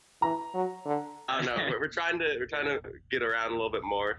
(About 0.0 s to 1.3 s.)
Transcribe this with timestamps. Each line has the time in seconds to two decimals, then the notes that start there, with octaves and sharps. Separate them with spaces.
0.22 E3 A#5
0.54 F#3
0.86 D3